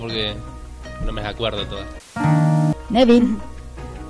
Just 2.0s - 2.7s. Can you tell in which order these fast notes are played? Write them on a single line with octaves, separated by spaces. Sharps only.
A#3 D4 D#3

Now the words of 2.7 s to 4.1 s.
Neville.